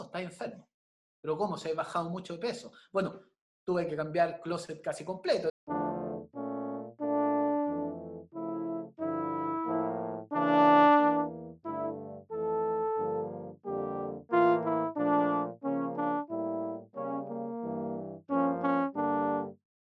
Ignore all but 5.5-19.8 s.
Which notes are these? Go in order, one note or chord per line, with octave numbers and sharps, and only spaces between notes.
E2 D3 F3 A3 D4
A#2 A3 C#4
A#2 A3 D4
F2 E3 A3
C#3 F3 A3 E4
G2 D3 F3 E4
A2 F3 A#3
C#3 E3 A#3 D4
E2 E3 A#3
G2 D3 A3 E4
F2 E3 A3 A4
G2 D3 F3 A#3
F2 D3 G3 A#3 G4
A2 E3 A#3 F4
E4
A#2 F3 A3 D4
C#3 F3 A#3 C#4
D4
A2 G3 A#3 E4
C#3 G3 A#3 C#4
A#3
G2 E3 G3
G2 F3 A#3 C#4
C#4
G2 D3 G3 A#3 D4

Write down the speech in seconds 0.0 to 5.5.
¿Estás enfermo? Pero ¿cómo? Se ha bajado mucho de peso. Bueno, tuve que cambiar el closet casi completo.